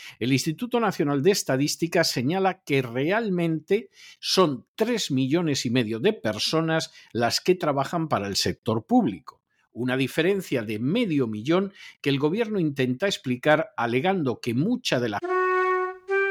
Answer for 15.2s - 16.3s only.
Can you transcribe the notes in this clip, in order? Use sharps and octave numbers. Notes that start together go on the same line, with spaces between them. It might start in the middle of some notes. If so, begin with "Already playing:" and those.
F4
F#4
G4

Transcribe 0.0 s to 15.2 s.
el Instituto Nacional de Estadística señala que realmente son tres millones y medio de personas las que trabajan para el sector público una diferencia de medio millón que el gobierno intenta explicar alegando que mucha de la